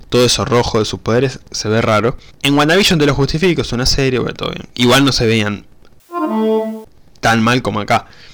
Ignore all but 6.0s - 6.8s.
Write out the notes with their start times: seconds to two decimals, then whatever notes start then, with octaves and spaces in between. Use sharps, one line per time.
6.12 F4
6.19 D#4
6.26 A3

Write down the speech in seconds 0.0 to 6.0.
Todo eso rojo de sus poderes se ve raro. En WandaVision te lo justifico, es una serie, todo bien. Igual no se veían